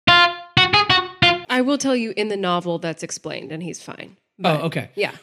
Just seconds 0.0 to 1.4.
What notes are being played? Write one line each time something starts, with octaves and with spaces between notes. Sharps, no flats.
F4
F#4
G#4
F#4
F4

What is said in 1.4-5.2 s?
I will tell you in the novel that's explained, and he's fine. But, oh, okay. Yeah.